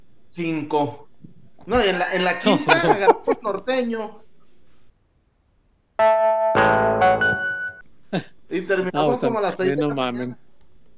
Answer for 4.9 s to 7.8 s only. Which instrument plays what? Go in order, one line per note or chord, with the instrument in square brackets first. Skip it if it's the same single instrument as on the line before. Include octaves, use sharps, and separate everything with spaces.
[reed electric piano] E5 A5
[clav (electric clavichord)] A1 A2 G#3
[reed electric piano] C#5 F#5
F#6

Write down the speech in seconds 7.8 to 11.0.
Y terminamos como a las seis. no mamen.